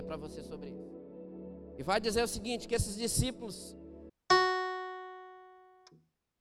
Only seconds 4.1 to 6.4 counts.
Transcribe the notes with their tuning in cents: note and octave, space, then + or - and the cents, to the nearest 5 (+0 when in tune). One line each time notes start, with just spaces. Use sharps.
F#4 +0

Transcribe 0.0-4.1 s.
para você sobre isso. E vai dizer o seguinte: que esses discípulos